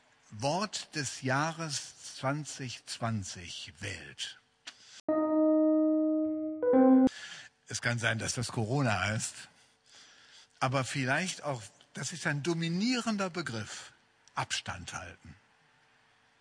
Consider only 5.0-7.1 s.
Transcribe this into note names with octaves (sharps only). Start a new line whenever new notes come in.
D#4 D#5
B4
C4 C5